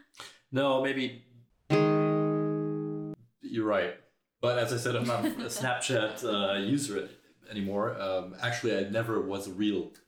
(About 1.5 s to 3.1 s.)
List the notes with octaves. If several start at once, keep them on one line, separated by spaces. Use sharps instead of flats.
D#3 G#3 G#4